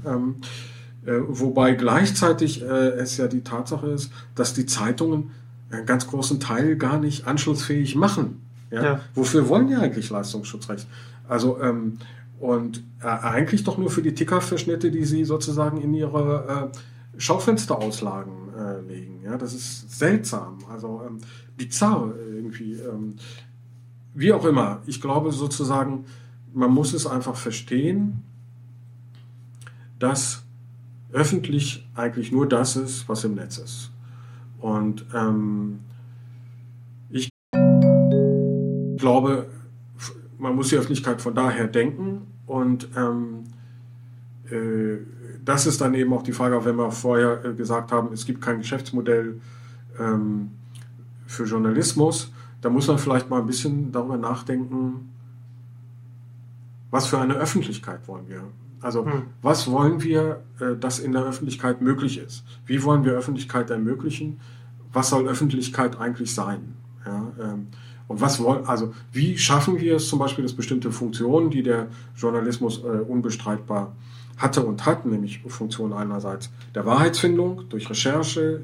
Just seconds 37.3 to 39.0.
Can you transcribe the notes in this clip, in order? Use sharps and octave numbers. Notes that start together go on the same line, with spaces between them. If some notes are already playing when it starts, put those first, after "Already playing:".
C#3 F#3 B3 C#5
C#5
G#4